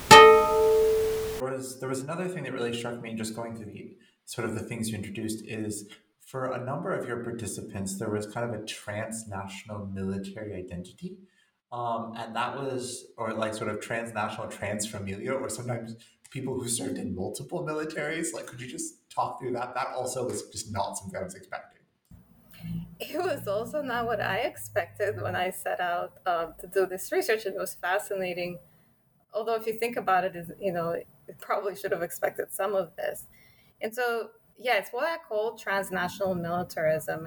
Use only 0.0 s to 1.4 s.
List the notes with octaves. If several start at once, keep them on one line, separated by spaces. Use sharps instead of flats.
A4 D#5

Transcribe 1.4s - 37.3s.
was there was another thing that really struck me just going through the sort of the things you introduced is for a number of your participants there was kind of a transnational military identity. Um, and that was or like sort of transnational transfamiliar or sometimes people who served in multiple militaries? Like, could you just talk through that? That also was just not something I was expecting. It was also not what I expected when I set out um, to do this research. And it was fascinating. Although, if you think about it, you know, it probably should have expected some of this. And so, yeah, it's what I call transnational militarism,